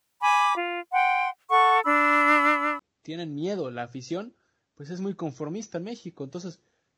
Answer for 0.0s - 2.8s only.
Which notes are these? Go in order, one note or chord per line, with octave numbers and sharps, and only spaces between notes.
G#5 B5 D6
F4
F#5 G5 C6
A4 F#5 C#6
D4 B5 E6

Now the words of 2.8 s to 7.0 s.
tienen miedo, la afición pues es muy conformista en México, entonces